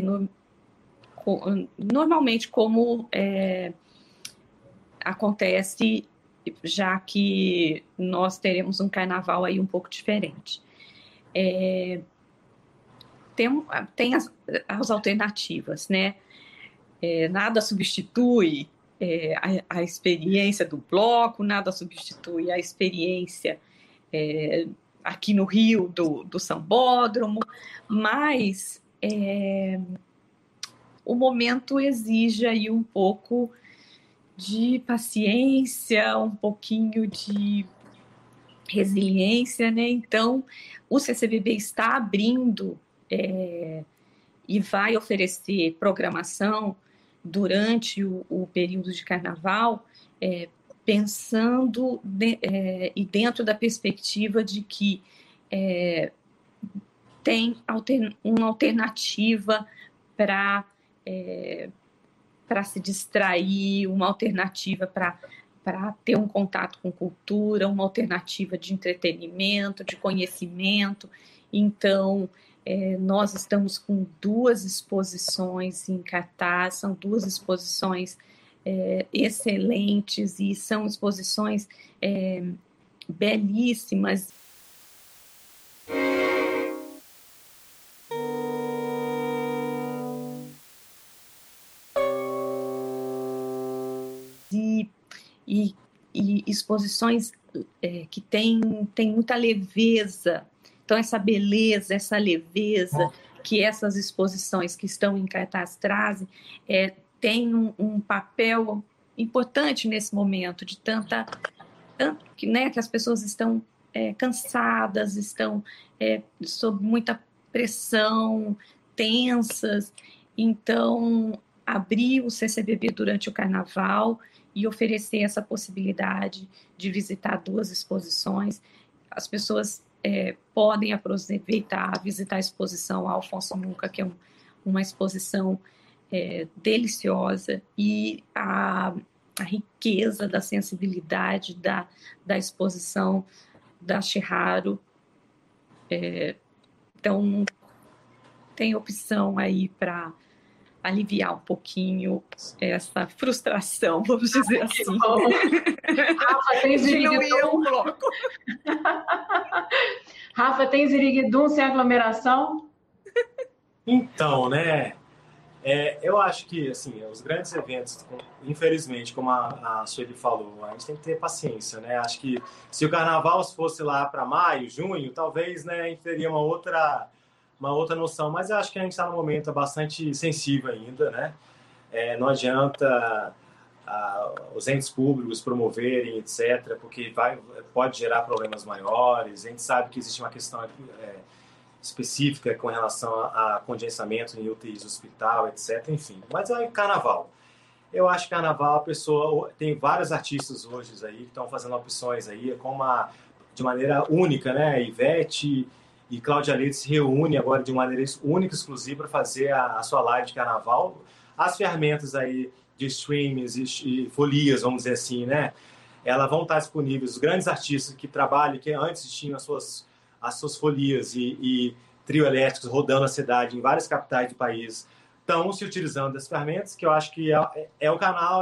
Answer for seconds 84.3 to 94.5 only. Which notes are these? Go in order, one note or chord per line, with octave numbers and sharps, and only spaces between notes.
C#4 D#4 F#4 A#4 C5
D3 B3 A#4
C3 C#5 D5 C#6